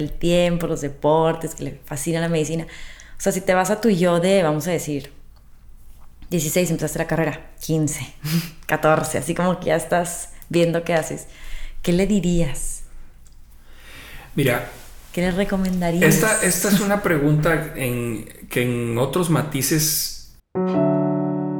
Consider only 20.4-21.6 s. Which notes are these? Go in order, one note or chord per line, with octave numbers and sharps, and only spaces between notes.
F#3
D3 E5